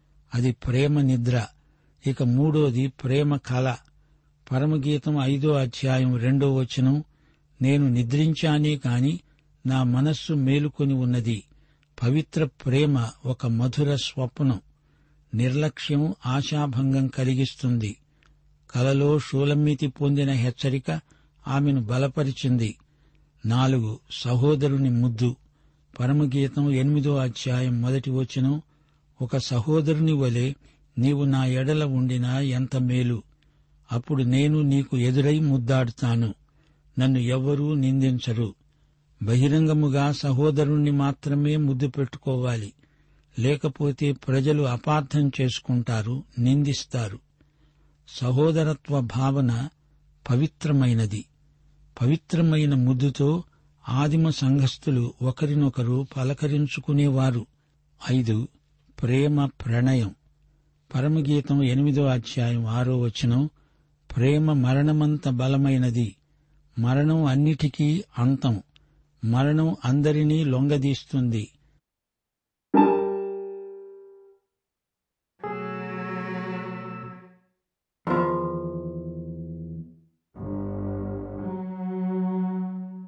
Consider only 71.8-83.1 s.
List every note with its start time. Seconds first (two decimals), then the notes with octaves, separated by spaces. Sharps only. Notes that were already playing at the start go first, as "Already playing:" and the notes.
72.74 G3 A#4 G#5 A5
75.44 B2 F#3 A3 G#4 E6
78.07 E2 D#3 F3
80.35 G1
81.40 F#3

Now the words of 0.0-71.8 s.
అది ప్రేమ నిద్ర. ఇక మూడోది ప్రేమ కళ. పరమగీతం ఐదో అధ్యాయం రెండో వచనం నేను నిద్రించానే కాని నా మనస్సు మేలుకొని ఉన్నది. పవిత్ర ప్రేమ ఒక మధుర స్వప్నం. నిర్లక్ష్యం ఆశాభంగం కలిగిస్తుంది. కలలో షూలమ్మితి పొందిన హెచ్చరిక ఆమెను బలపరిచింది. నాలుగు సహోదరుని ముద్దు. పరమగీతం ఎనిమిదో అధ్యాయం మొదటి వచనం ఒక సహోదరుని వలె నీవు నా ఎడల ఉండినా ఎంత మేలు. అప్పుడు నేను నీకు ఎదురై ముద్దాడుతాను. నన్ను ఎవ్వరూ నిందించరు. బహిరంగముగా సహోదరుణ్ణి మాత్రమే ముద్దు పెట్టుకోవాలి. లేకపోతే ప్రజలు అపార్థం చేసుకుంటారు నిందిస్తారు. సహోదరత్వ భావన పవిత్రమైనది. పవిత్రమైన ముద్దుతో ఆదిమ సంఘస్థులు ఒకరినొకరు పలకరించుకునేవారు. ఐదు ప్రేమ ప్రణయం. పరమగీతం ఎనిమిదో అధ్యాయం ఆరో వచనం ప్రేమ మరణమంత బలమైనది. మరణం అన్నిటికీ అంతం. మరణం అందరినీ లొంగదీస్తుంది.